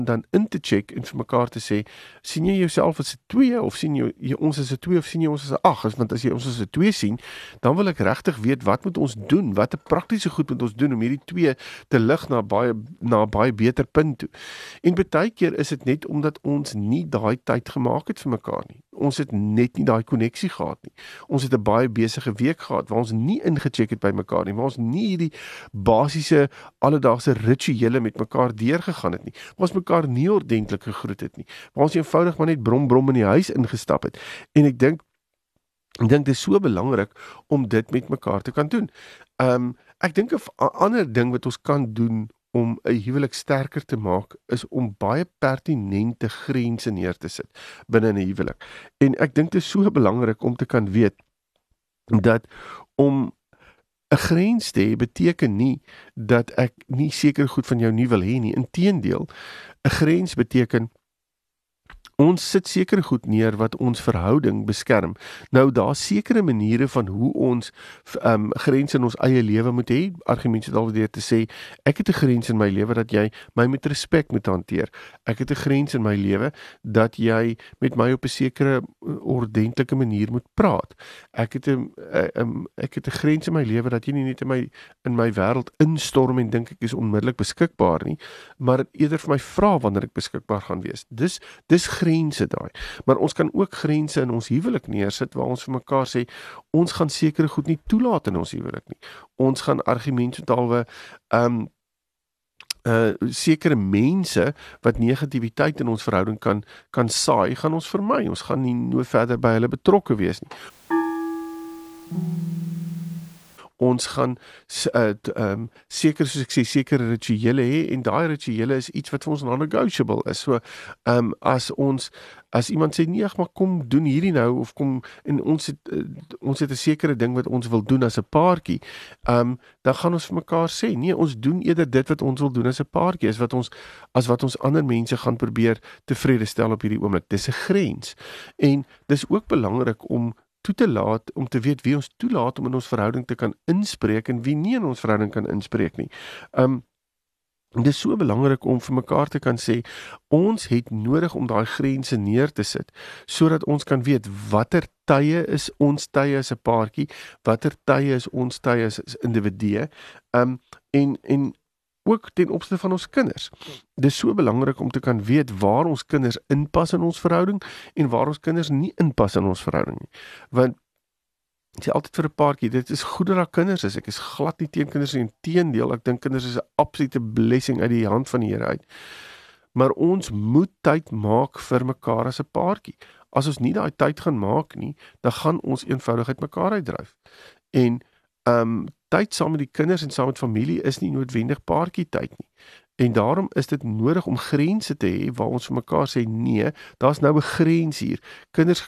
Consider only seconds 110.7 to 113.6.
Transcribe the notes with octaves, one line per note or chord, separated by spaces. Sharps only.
E4 G#5 D6 G#6
E3 F#3